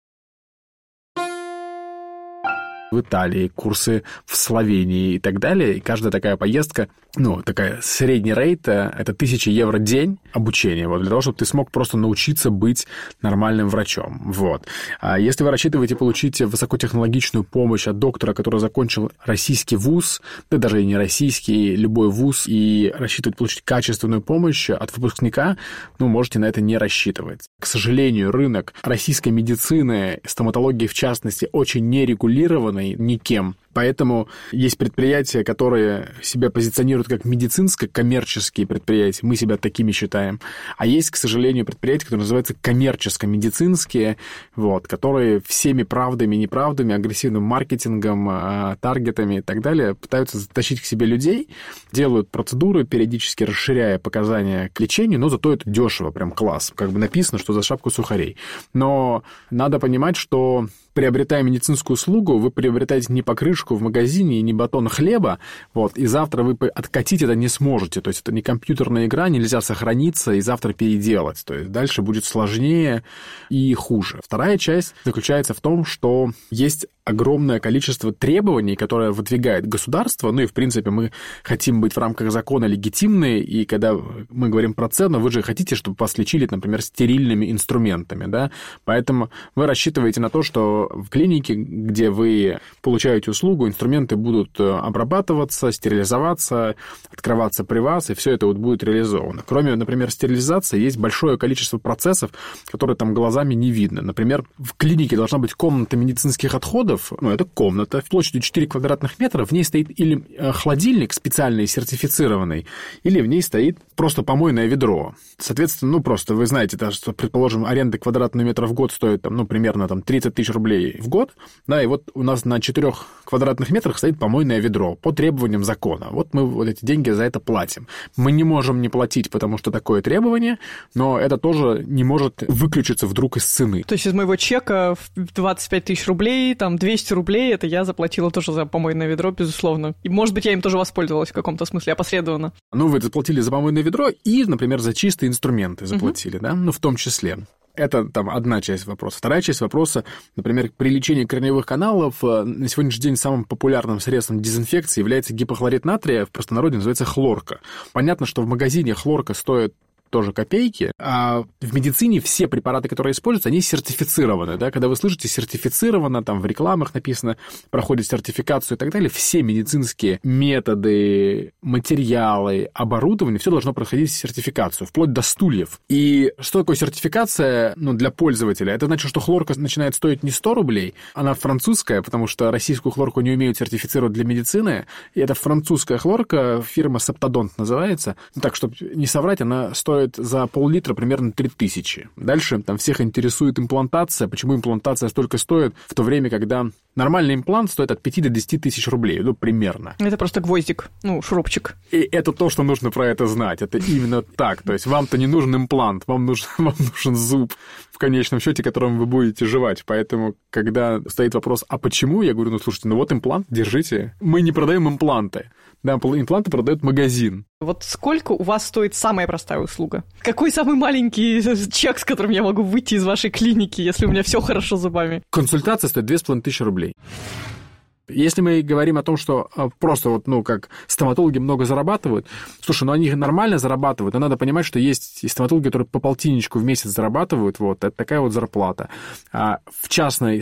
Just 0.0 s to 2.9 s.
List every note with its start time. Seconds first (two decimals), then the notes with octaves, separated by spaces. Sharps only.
1.16 F4
2.44 G5 F6 E7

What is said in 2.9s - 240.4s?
в Италии, курсы в Словении и так далее. И каждая такая поездка, ну, такая средний рейд, э, это 1000 евро день обучения, вот, для того, чтобы ты смог просто научиться быть нормальным врачом. Вот. А если вы рассчитываете получить высокотехнологичную помощь от доктора, который закончил российский вуз, да даже и не российский, любой вуз, и рассчитывать получить качественную помощь от выпускника, ну, можете на это не рассчитывать. К сожалению, рынок российской медицины, стоматологии в частности, очень нерегулированный никем. Поэтому есть предприятия, которые себя позиционируют как медицинско-коммерческие предприятия. Мы себя такими считаем. А есть, к сожалению, предприятия, которые называются коммерческо-медицинские, вот, которые всеми правдами и неправдами, агрессивным маркетингом, а, таргетами и так далее пытаются затащить к себе людей, делают процедуры, периодически расширяя показания к лечению, но зато это дешево, прям класс. Как бы написано, что за шапку сухарей. Но надо понимать, что приобретая медицинскую услугу, вы приобретаете не покрышку в магазине и не батон хлеба, вот, и завтра вы откатить это не сможете. То есть это не компьютерная игра, нельзя сохраниться и завтра переделать. То есть дальше будет сложнее и хуже. Вторая часть заключается в том, что есть огромное количество требований, которые выдвигает государство, ну и, в принципе, мы хотим быть в рамках закона легитимны, и когда мы говорим про цену, вы же хотите, чтобы вас лечили, например, стерильными инструментами, да, поэтому вы рассчитываете на то, что в клинике, где вы получаете услугу, инструменты будут э, обрабатываться, стерилизоваться, открываться при вас, и все это вот будет реализовано. Кроме, например, стерилизации, есть большое количество процессов, которые там глазами не видно. Например, в клинике должна быть комната медицинских отходов, метров, ну, это комната площадью 4 квадратных метра, в ней стоит или э, холодильник специальный, сертифицированный, или в ней стоит просто помойное ведро. Соответственно, ну, просто вы знаете, да, что, предположим, аренда квадратного метра в год стоит, там, ну, примерно там 30 тысяч рублей в год, да, и вот у нас на 4 квадратных метрах стоит помойное ведро по требованиям закона. Вот мы вот эти деньги за это платим. Мы не можем не платить, потому что такое требование, но это тоже не может выключиться вдруг из цены. То есть из моего чека в 25 тысяч рублей, там 200 рублей, это я заплатила тоже за помойное ведро, безусловно. И, может быть, я им тоже воспользовалась в каком-то смысле, опосредованно. Ну, вы заплатили за помойное ведро и, например, за чистые инструменты заплатили, угу. да, ну, в том числе. Это там одна часть вопроса. Вторая часть вопроса, например, при лечении корневых каналов э, на сегодняшний день самым популярным средством дезинфекции является гипохлорид натрия, в простонародье называется хлорка. Понятно, что в магазине хлорка стоит тоже копейки. А в медицине все препараты, которые используются, они сертифицированы. Да? Когда вы слышите сертифицировано, там в рекламах написано, проходит сертификацию и так далее, все медицинские методы, материалы, оборудование, все должно проходить сертификацию, вплоть до стульев. И что такое сертификация ну, для пользователя? Это значит, что хлорка начинает стоить не 100 рублей, она французская, потому что российскую хлорку не умеют сертифицировать для медицины. И это французская хлорка, фирма Септодонт называется. Так, чтобы не соврать, она стоит стоит за пол-литра примерно 3000. Дальше там всех интересует имплантация. Почему имплантация столько стоит, в то время, когда нормальный имплант стоит от 5 до 10 тысяч рублей, ну, примерно. Это просто гвоздик, ну, шурупчик. И это то, что нужно про это знать. Это именно так. То есть вам-то не нужен имплант, вам нужен, вам нужен зуб в конечном счете, которым вы будете жевать. Поэтому, когда стоит вопрос, а почему, я говорю, ну, слушайте, ну вот имплант, держите. Мы не продаем импланты. Да, импланты продает магазин. Вот сколько у вас стоит самая простая услуга? Какой самый маленький чек, с которым я могу выйти из вашей клиники, если у меня все хорошо с зубами? Консультация стоит 2500 рублей. Если мы говорим о том, что а, просто вот, ну, как стоматологи много зарабатывают, слушай, ну, они нормально зарабатывают, но надо понимать, что есть стоматологи, которые по полтинничку в месяц зарабатывают, вот, это такая вот зарплата. А в частной